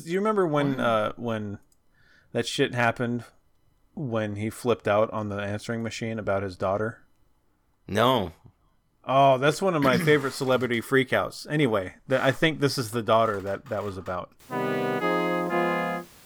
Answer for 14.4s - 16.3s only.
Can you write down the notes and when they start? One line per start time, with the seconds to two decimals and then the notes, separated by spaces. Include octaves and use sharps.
14.49 C3 D#3 G3 B3
14.98 F3 C4 D#4 G#4
15.47 F3 G#3 B3 F4 G#4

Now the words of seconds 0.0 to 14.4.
Do you remember when uh, when that shit happened when he flipped out on the answering machine about his daughter? No. Oh, that's one of my favorite celebrity freakouts. Anyway, th- I think this is the daughter that that was about.